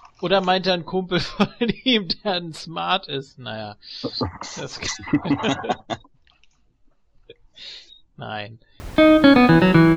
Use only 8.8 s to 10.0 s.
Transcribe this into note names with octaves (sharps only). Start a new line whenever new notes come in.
D#4
C#4
B3
E3
F#3
E3